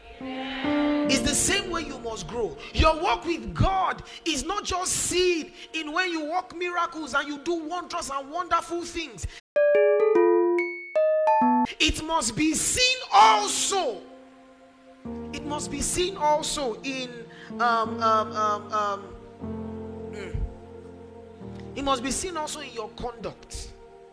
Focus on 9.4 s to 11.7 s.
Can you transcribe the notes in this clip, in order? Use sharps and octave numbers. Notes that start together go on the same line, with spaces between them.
D5
G#4
A4
F4
C#7
D#5
A5
B3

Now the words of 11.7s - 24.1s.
It must be seen also it must be seen also in um, um, um, um, hmm. it must be seen also in your conduct